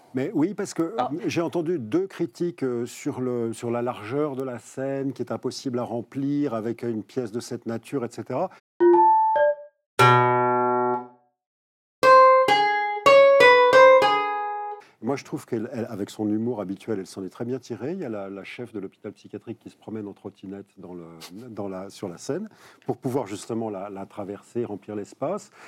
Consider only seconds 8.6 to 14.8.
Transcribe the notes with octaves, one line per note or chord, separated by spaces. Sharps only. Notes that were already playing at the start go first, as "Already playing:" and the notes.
F4
A5
D5
B2
C5
G#4
C#5
B4
C5
G#4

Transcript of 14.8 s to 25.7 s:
Et moi, je trouve qu'avec son humour habituel, elle s'en est très bien tirée. Il y a la, la chef de l'hôpital psychiatrique qui se promène en trottinette dans le, dans la, sur la scène pour pouvoir justement la, la traverser, remplir l'espace.